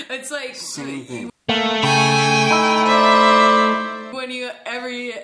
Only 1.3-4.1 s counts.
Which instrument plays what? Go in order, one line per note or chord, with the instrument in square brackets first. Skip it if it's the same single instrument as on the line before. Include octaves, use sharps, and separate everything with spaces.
[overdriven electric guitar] A3 [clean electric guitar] A#3
[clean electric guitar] C#3 [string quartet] G5 G#5
[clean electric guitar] D#4 E4
[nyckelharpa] C5 D5 [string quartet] E5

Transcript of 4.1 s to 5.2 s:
when you every.